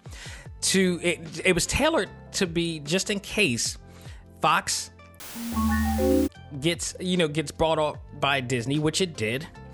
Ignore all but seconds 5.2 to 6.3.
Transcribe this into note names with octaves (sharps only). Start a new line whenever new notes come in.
A#3
D#2 A3 C#6
G#5 C#6 F#6 A6 A#6
G5
C#4 F#4 C5
D#4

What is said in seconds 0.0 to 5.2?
to it. It was tailored to be just in case Fox